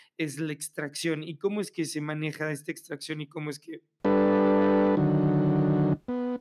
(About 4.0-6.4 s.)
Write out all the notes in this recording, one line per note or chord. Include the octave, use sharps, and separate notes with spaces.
G3 D4 A4 B4
D3 D#3 F#3
B3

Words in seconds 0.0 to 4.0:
es la extracción y cómo es que se maneja esta extracción y cómo es que,